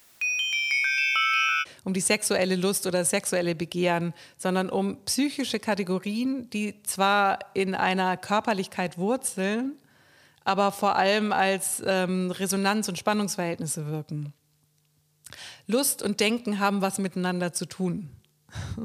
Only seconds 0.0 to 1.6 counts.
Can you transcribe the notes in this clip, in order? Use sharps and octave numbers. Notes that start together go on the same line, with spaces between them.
D#7
G7
D7
C#7
G6
E7
E6
D#7
F#6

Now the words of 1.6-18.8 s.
um die sexuelle Lust oder sexuelle Begehren, sondern um psychische Kategorien, die zwar in einer Körperlichkeit wurzeln, aber vor allem als ähm, Resonanz- und Spannungsverhältnisse wirken. Lust und Denken haben was miteinander zu tun.